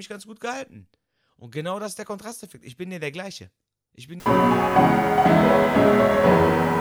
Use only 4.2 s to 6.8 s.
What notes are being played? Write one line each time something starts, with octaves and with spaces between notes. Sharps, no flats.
C#2 B2 F#3 B5
G#5
C#2 C#3 E3 G#3 F#5
F#5
E2 E3 G#3 E5
B4
C#5
C#2 B2 G#3 E5
C#5
C#5
F#1 E2 E3 B4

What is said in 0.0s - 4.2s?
mich ganz gut gehalten. Und genau das ist der Kontrasteffekt. Ich bin ja der gleiche. Ich bin